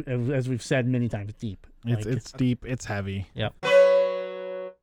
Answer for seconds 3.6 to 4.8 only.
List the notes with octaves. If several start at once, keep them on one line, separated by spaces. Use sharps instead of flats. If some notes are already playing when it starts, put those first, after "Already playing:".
F#3 B4 C#5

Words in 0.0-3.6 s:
as we've said many times deep It's Like, it's deep. It's heavy. yeah